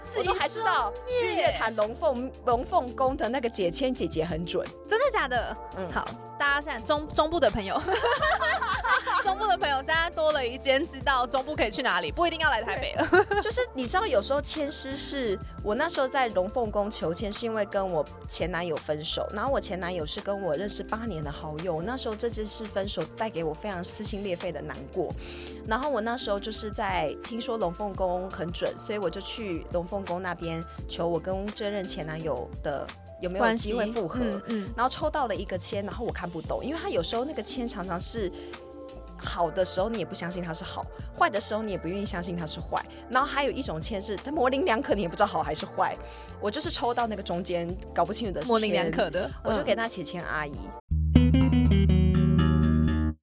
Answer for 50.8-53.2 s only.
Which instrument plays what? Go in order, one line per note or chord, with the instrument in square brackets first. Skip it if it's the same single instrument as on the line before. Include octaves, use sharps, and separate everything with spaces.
[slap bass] D#2
D#2 B3
C4
D#2
B3
D#2
G3
D#2 F#3
D#2
D#2
D#2
D#2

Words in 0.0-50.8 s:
我都还知道日月潭龙凤龙凤宫的那个解签姐姐很准，真的假的？嗯，好。大家现在中中部的朋友，中部的朋友现在多了一间，知道中部可以去哪里，不一定要来台北了。就是你知道，有时候签诗是我那时候在龙凤宫求签，是因为跟我前男友分手，然后我前男友是跟我认识八年的好友，那时候这次是分手带给我非常撕心裂肺的难过。然后我那时候就是在听说龙凤宫很准，所以我就去龙凤宫那边求我跟这任前男友的。有没有机会复合？嗯，然后抽到了一个签，然后我看不懂，因为他有时候那个签常常是好的时候，你也不相信它是好；坏的时候，你也不愿意相信它是坏。然后还有一种签是它模棱两可，你也不知道好还是坏。我就是抽到那个中间搞不清楚的模棱两可的，我就给那且签阿姨，